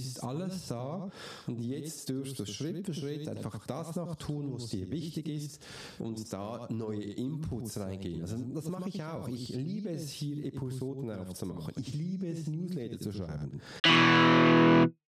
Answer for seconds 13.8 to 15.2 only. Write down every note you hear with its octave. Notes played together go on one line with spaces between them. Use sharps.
B2 E3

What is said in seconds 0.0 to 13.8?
ist alles da und jetzt dürfst du Schritt für Schritt einfach das noch tun, was dir wichtig ist und da neue Inputs Inputs reingehen. Also das mache ich auch. Ich liebe es, hier Episoden aufzumachen. Ich liebe es, Newsletter zu schreiben.